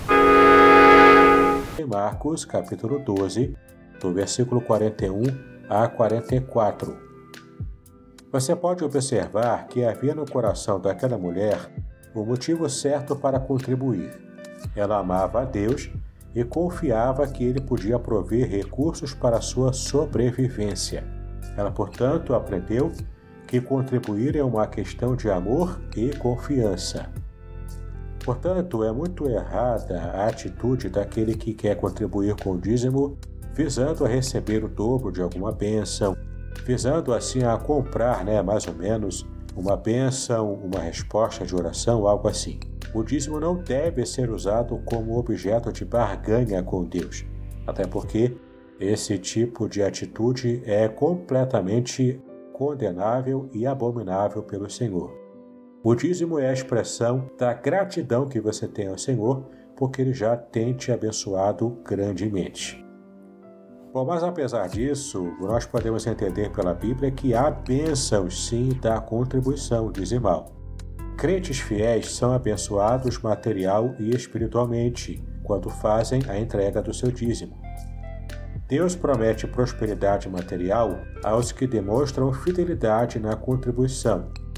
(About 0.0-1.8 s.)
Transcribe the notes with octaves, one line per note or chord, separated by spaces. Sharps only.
F#2 E3 G#4